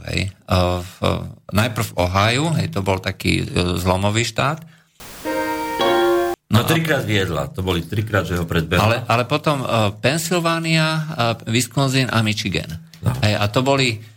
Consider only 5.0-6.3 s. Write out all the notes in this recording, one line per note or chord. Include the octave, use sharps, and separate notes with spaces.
D#4 A#4 C5 A#5
F4 C#5 G5